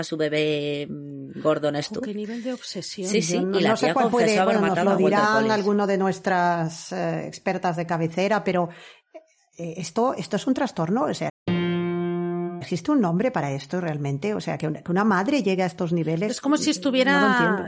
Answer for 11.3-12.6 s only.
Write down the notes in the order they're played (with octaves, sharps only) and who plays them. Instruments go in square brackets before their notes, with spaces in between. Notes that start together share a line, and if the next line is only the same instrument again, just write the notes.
[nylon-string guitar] F3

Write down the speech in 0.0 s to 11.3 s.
a su bebé mm, Gordon Stu. qué nivel de obsesión. Sí, sí. No, y la no sé cuál puede, bueno, nos lo dirán alguno de nuestras eh, expertas de cabecera, pero esto, esto es un trastorno, o sea,